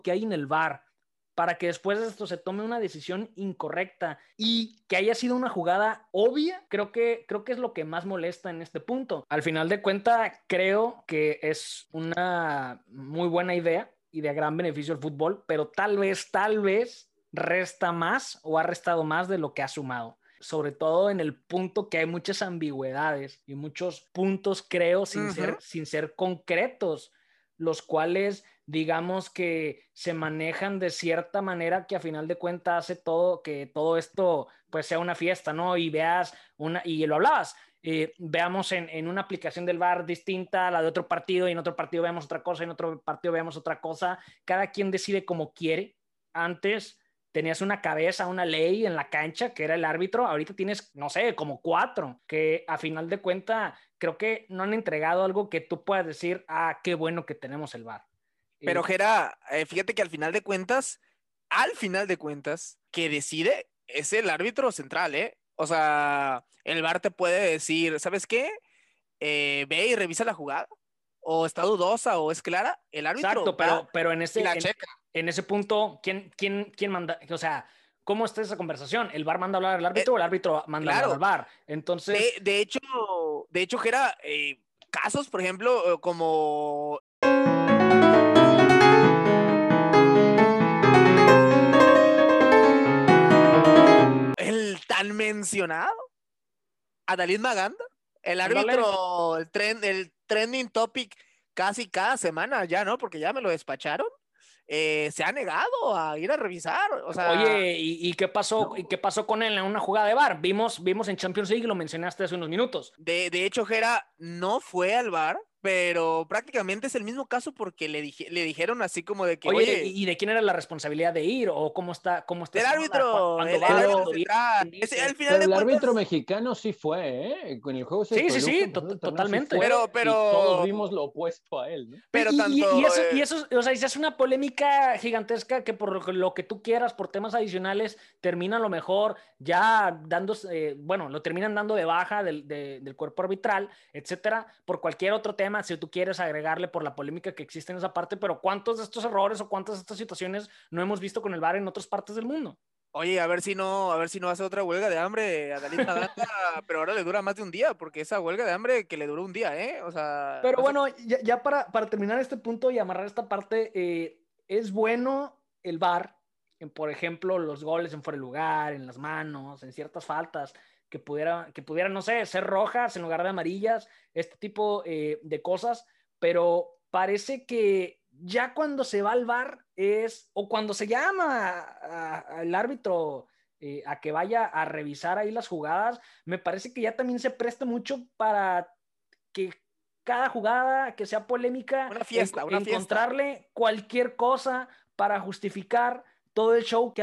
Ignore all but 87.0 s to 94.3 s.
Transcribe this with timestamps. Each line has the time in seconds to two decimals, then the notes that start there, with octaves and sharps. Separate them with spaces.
87.23 C#4 C5
87.46 E3
87.68 A2 C#5
87.80 F#4
87.90 A2 F#4
88.02 E4
88.13 A3 D#4
88.35 C3 E4
88.58 C#3 F#4
88.69 F#4
88.80 C#3 G#4
88.92 A4
89.03 E3
89.25 G#3
89.48 D#4
89.70 E3
89.93 C#3 G#4
90.15 G#3
90.38 A3 A4
90.60 E3
90.83 C3 G#4
90.94 F#4
91.05 F#3 F#4
91.17 G#4
91.28 C3 C5
91.51 C#4
91.73 D#4 C#5
91.80 C5
91.87 C#5
91.95 D#4 D#5
92.18 D#4 C#5
92.29 C5
92.40 C4 C5
92.52 A4
92.63 C#4
92.85 C#3
93.08 E3 F#4
93.30 E3 D#4
93.44 D#4
93.53 D#3 E4
93.64 D#4
93.76 C#4 E4
93.87 G#4
93.98 C3